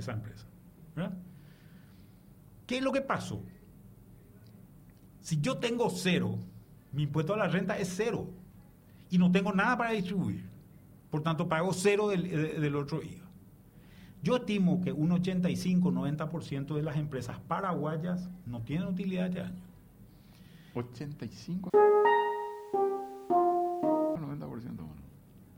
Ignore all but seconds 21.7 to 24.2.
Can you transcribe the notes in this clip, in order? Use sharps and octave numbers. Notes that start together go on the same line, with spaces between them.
G#4
A#5
G4
F4
D#4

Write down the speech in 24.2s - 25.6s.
a 90%. Bueno.